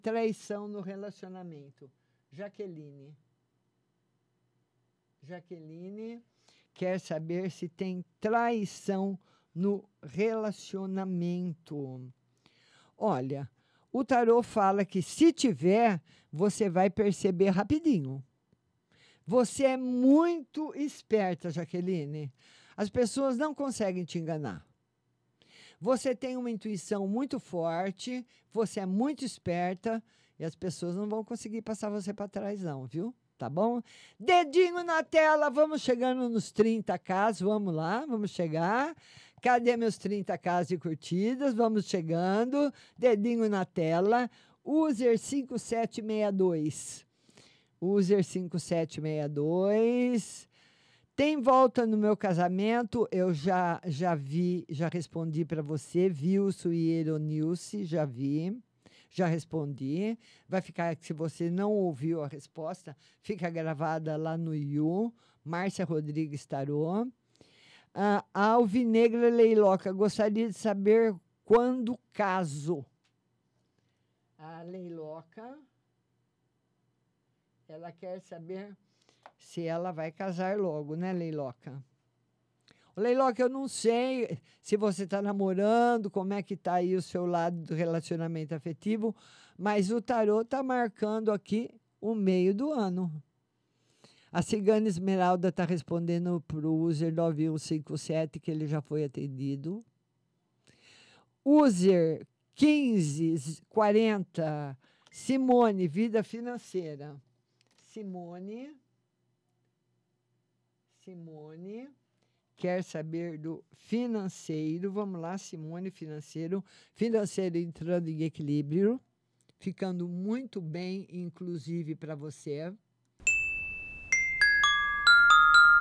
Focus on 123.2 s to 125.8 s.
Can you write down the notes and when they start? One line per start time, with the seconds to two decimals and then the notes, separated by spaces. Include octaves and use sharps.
123.27 E7
124.12 C7
124.41 G#6
124.64 D6
125.07 F6
125.30 D#6
125.54 F6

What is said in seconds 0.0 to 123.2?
traição no relacionamento. Jaqueline. Jaqueline quer saber se tem traição no relacionamento. Olha, o tarô fala que se tiver, você vai perceber rapidinho. Você é muito esperta, Jaqueline. As pessoas não conseguem te enganar. Você tem uma intuição muito forte, você é muito esperta e as pessoas não vão conseguir passar você para trás, não, viu? Tá bom? Dedinho na tela, vamos chegando nos 30k, vamos lá, vamos chegar. Cadê meus 30k de curtidas? Vamos chegando. Dedinho na tela. User 5762. User 5762. Tem volta no meu casamento? Eu já já vi, já respondi para você, Vilso e Eronilce, já vi, já respondi. Vai ficar, se você não ouviu a resposta, fica gravada lá no You, Márcia Rodrigues Tarô. A Alvinegra Leiloca, gostaria de saber quando caso. A Leiloca, ela quer saber se ela vai casar logo, né, Leiloca? Leiloca, eu não sei se você está namorando, como é que está aí o seu lado do relacionamento afetivo, mas o tarô está marcando aqui o meio do ano. A Cigana Esmeralda está respondendo para o user 9157 que ele já foi atendido. User 1540, Simone, vida financeira. Simone. Simone quer saber do financeiro. Vamos lá, Simone, financeiro. Financeiro entrando em equilíbrio, ficando muito bem, inclusive para você.